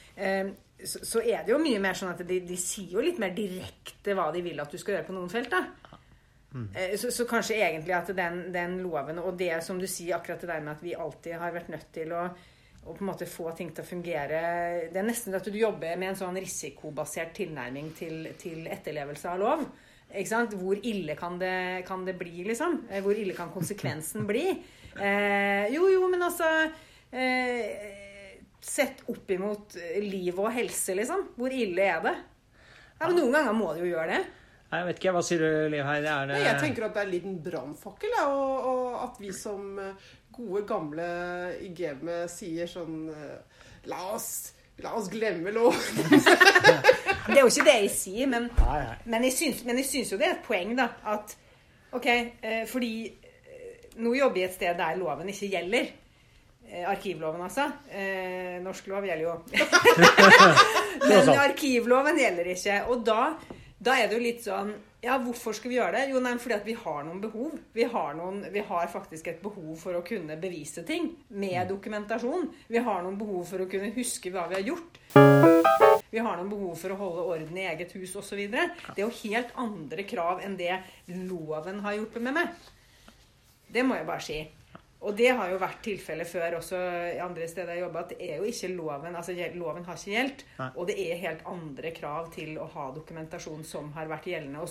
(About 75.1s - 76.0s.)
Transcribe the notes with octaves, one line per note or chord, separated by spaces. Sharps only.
C#3 G#4 D5 F6 G#6
E4 B4
E5 G5 D#6
G#4 A4 C#5 D#5 G5 A5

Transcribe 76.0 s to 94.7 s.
Vi har noen behov for å holde orden i eget hus osv. Det er jo helt andre krav enn det loven har hjulpet med meg. Det må jeg bare si. Og det har jo vært tilfellet før også i andre steder jeg jobba, at det er jo ikke loven altså loven har ikke gjeldt. Og det er helt andre krav til å ha dokumentasjon som har vært gjeldende, og